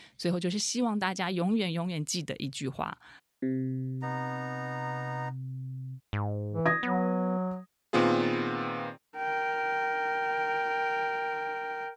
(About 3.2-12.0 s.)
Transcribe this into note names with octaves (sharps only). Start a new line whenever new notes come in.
C3
B3 D#4 A#5
G#2
E3
D#6 G#6 A#6
F#3 B3
A#2 D#3 B3 C4 F4 G#4
A#4 G5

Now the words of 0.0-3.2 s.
最后就是希望大家永远永远记得一句话：